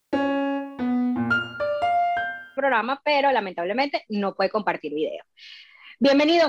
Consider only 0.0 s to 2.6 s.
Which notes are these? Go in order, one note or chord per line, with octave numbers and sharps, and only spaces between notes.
C#4
B3
A#2
F6
D5
F5
G6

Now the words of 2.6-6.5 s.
programa, pero lamentablemente no puede compartir video. Bienvenido,